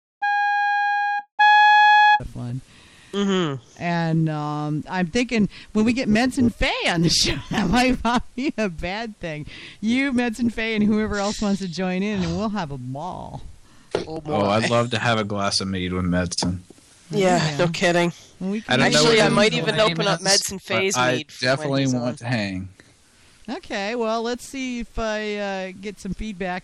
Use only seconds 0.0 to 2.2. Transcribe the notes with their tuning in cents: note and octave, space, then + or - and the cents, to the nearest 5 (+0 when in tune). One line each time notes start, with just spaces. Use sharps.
G#5 -25
G#5 +20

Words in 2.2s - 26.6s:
of fun. Mm-hmm. And um, I'm thinking when we get Medsen Fey on the show, that might not be a bad thing. You, Medsen Fey, and whoever else wants to join in, and we'll have a ball. Oh, boy. Oh, I'd love to have a glass of mead with Medsen. yeah, no kidding. When we I can don't Actually, what I might even open up is, Medicine but Phase I definitely want to hang. Okay, well, let's see if I uh, get some feedback.